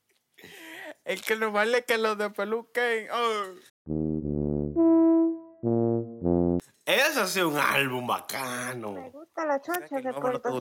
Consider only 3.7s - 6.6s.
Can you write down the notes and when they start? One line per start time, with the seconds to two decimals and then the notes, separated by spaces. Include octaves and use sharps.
3.88 D#2
4.22 D2
4.77 E4
5.63 A#2
6.23 F2